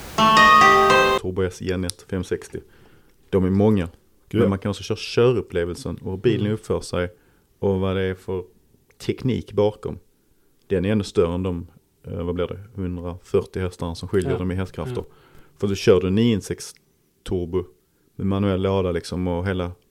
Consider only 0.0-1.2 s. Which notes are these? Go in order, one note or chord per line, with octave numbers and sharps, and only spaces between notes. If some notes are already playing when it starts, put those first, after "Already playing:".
A3
D#5
G4
C5